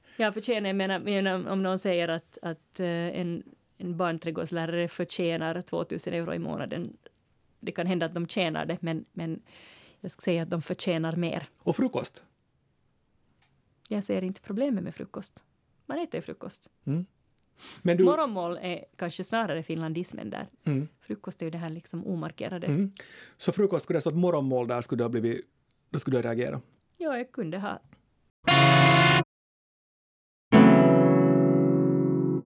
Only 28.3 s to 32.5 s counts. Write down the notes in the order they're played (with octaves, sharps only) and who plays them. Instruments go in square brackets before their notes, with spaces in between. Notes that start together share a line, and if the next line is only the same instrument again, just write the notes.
[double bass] C#3 E3 [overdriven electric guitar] F4 F#4
[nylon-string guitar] C#3 E3 F#3 A3 B3 C4